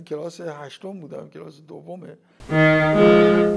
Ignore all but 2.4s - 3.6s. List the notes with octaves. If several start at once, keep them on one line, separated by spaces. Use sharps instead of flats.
D#3
F3 G#3